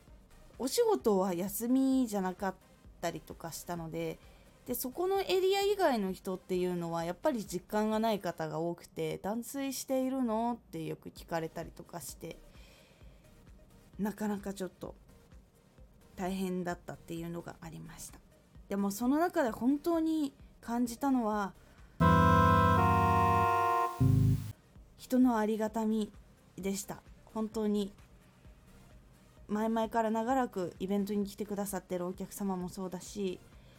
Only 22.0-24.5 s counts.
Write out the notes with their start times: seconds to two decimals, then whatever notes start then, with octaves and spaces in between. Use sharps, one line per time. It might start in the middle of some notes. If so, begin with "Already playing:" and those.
22.01 E2 G2 B4 C5 E5
22.77 F4 F#4 A#4
24.01 G#1 C3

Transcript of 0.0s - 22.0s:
お仕事は休みじゃなかったりとかしたのででそこのエリア以外の人っていうのはやっぱり実感がない方が多くて断水しているのってよく聞かれたりとかしてなかなかちょっと大変だったっていうのがありました。でもその中で本当に感じたのは